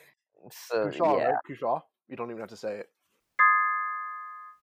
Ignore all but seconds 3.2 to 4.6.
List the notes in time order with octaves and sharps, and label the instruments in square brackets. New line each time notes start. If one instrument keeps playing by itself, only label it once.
[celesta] C6 D#6 G#6 A6 C7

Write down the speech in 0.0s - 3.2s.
So Kushal, yeah, right? Kushal. You don't even have to say it.